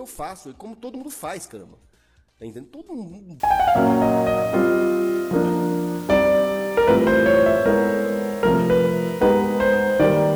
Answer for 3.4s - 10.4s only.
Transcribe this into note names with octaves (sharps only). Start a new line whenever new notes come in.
G#5
G5
F#5
F5
A#2 F#3 A#3 C#4 E5
D#5
D#5
G3 C4 F4
F3 A#3 D4
G3 C4 D#4 G4 D5
A#4
A2 E3 G3 C4 F4 B4
C5
C#5
E5
G#3 B3 E4 A4 A#4
C3 F3 A3 A#4
B4
G#3 B3 D#4 G4 B4
C5
D#3 G3 A#3 D5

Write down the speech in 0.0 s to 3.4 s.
eu faço e como todo mundo faz, caramba. Tá entendendo? Todo um